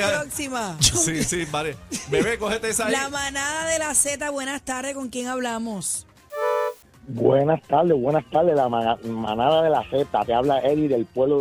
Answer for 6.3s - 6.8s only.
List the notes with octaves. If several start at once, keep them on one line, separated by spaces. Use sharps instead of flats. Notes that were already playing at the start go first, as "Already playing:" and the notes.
A4 B4 D5